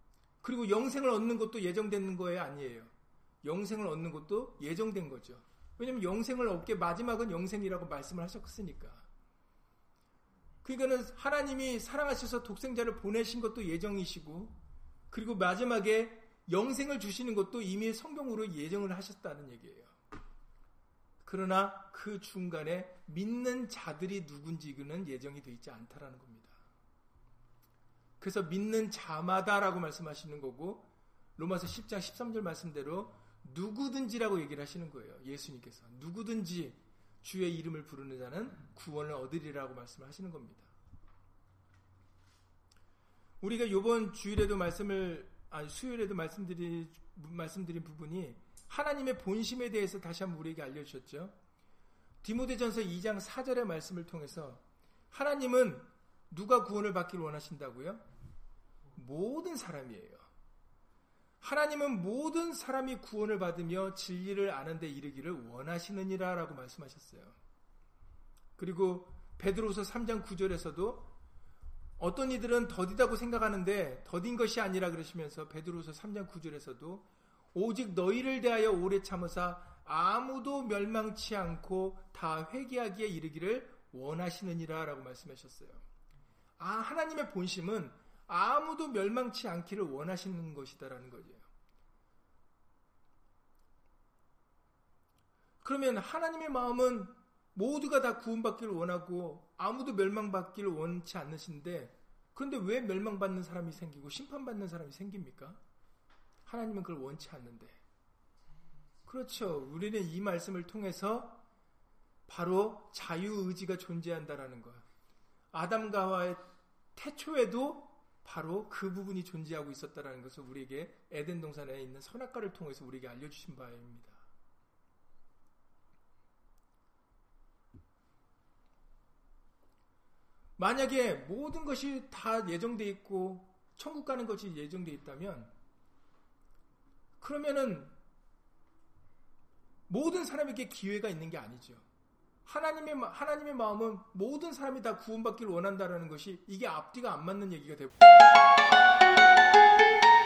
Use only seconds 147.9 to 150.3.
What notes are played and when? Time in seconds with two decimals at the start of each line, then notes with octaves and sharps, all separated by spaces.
148.01 F5
148.20 G#5
148.35 C#6
148.58 D5
148.72 F#5
149.01 F#4
149.17 F#5
149.37 A5
149.54 G#4
149.79 A4
150.02 A#5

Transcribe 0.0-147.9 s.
그리고 영생을 얻는 것도 예정된 거에 아니에요. 영생을 얻는 것도 예정된 거죠. 왜냐면 영생을 얻게 마지막은 영생이라고 말씀을 하셨으니까. 그러니까는 하나님이 사랑하셔서 독생자를 보내신 것도 예정이시고, 그리고 마지막에 영생을 주시는 것도 이미 성경으로 예정을 하셨다는 얘기예요. 그러나 그 중간에 믿는 자들이 누군지는 예정이 되어 있지 않다라는 겁니다. 그래서 믿는 자마다라고 말씀하시는 거고 로마서 10장 13절 말씀대로 누구든지라고 얘기를 하시는 거예요. 예수님께서 누구든지 주의 이름을 부르는 자는 구원을 얻으리라고 말씀을 하시는 겁니다. 우리가 이번 주일에도 말씀을 아니 수요일에도 말씀드린 말씀드린 부분이 하나님의 본심에 대해서 다시 한번 우리에게 알려주셨죠. 디모데전서 2장 4절의 말씀을 통해서 하나님은 누가 구원을 받기를 원하신다고요? 모든 사람이에요. 하나님은 모든 사람이 구원을 받으며 진리를 아는 데 이르기를 원하시느니라 라고 말씀하셨어요. 그리고 베드로서 3장 9절에서도 어떤 이들은 더디다고 생각하는데 더딘 것이 아니라 그러시면서 베드로서 3장 9절에서도 오직 너희를 대하여 오래 참으사 아무도 멸망치 않고 다 회개하기에 이르기를 원하시느니라 라고 말씀하셨어요. 아, 하나님의 본심은 아무도 멸망치 않기를 원하시는 것이다라는 거죠. 그러면 하나님의 마음은 모두가 다 구원받기를 원하고 아무도 멸망받기를 원치 않으신데 그런데 왜 멸망받는 사람이 생기고 심판받는 사람이 생깁니까? 하나님은 그걸 원치 않는데. 그렇죠. 우리는 이 말씀을 통해서 바로 자유의지가 존재한다라는 거. 아담과와의 태초에도 바로 그 부분이 존재하고 있었다라는 것을 우리에게 에덴 동산에 있는 선악과를 통해서 우리에게 알려주신 바입니다. 만약에 모든 것이 다 예정돼 있고 천국 가는 것이 예정돼 있다면 그러면은 모든 사람에게 기회가 있는 게 아니죠. 하나님의 하나님의 마음은 모든 사람이 다 구원받기를 원한다라는 것이 이게 앞뒤가 안 맞는 얘기가 돼